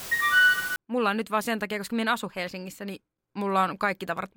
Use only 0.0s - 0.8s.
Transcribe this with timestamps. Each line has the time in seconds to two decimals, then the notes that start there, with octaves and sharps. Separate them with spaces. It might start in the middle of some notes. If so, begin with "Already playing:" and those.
0.11 A#6
0.21 D6
0.31 F#6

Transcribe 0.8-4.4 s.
Mulla on nyt vaan sen takia, koska minä asu Helsingissä, niin mulla on kaikki tavarat